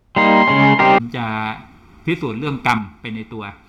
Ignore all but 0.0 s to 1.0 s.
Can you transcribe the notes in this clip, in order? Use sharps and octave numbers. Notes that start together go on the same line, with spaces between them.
G3 A#3 D#4 C6
C#3 G#3 C#4
G3 C4 D#4 G4 A#4 C6